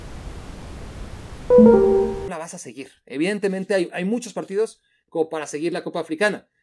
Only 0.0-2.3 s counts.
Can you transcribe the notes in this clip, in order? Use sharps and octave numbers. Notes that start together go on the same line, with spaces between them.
B4
A3
A#4
G4